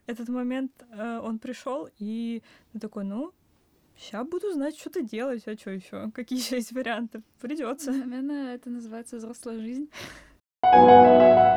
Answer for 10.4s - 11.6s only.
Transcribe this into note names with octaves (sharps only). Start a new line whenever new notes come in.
F#5
G#2 F#3 B3 G#5
F#5
E5
E5
F#5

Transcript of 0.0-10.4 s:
Этот момент, э, он пришел, и ты такой, ну, сейчас буду знать, что-то делать, а что еще? Какие еще есть варианты? Придется. Наверное, это называется взрослая жизнь.